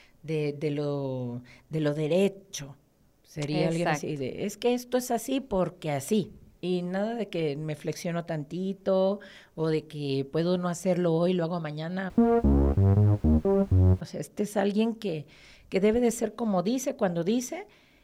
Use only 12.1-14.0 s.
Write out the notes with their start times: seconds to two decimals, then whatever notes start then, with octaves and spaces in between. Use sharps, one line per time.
12.18 A#3
12.44 C#2
12.77 G2
12.96 G#2
13.24 D#2
13.45 G3
13.71 F#2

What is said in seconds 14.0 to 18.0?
O sea, este es alguien que, que debe de ser como dice, cuando dice,